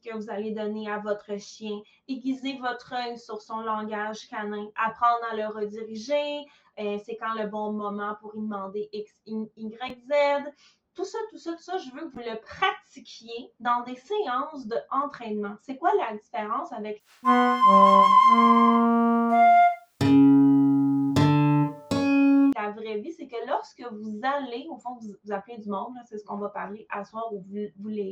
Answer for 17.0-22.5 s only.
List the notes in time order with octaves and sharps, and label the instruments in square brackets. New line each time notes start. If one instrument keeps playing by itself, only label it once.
[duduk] B3 [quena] C6
[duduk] G3
A#3
[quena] F5
[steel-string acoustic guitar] C#3
D3
C#4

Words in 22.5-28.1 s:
la vraie vie? C'est que lorsque vous allez, au fond, vous, appelez du monde, c'est ce qu'on va parler à soir, ou vous, vous,